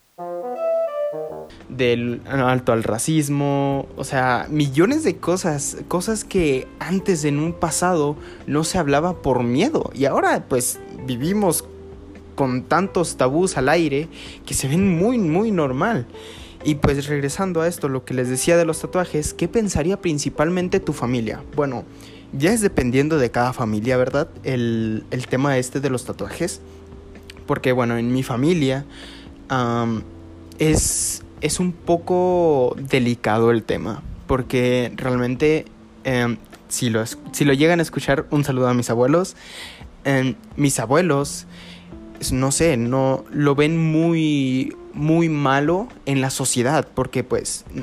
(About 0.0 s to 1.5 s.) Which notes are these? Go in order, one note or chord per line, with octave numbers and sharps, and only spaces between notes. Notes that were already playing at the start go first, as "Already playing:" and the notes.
F3
B3
E5
D5
D#3
D#2